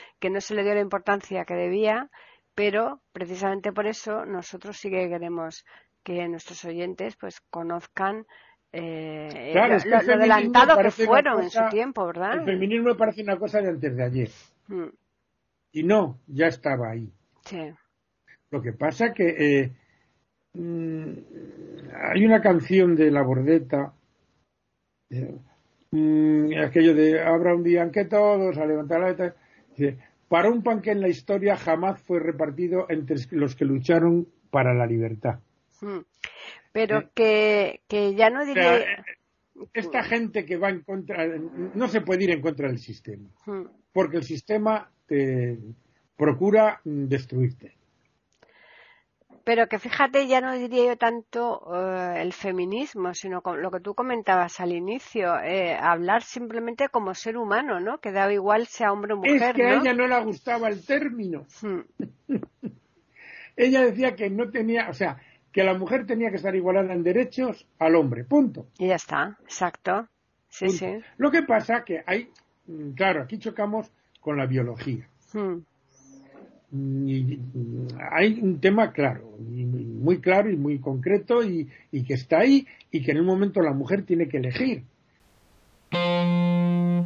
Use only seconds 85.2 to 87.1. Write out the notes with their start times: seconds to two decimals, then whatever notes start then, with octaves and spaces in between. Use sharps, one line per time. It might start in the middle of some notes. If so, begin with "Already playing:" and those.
85.93 F3 C5